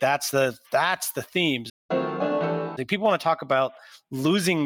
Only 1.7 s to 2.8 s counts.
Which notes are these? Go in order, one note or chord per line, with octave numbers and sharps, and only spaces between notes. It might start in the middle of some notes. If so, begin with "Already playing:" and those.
D#3 F#3 A3 C4 F4
A3 A#3 D4 G#5
E3 G4 A4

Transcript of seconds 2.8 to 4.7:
Like people want to talk about losing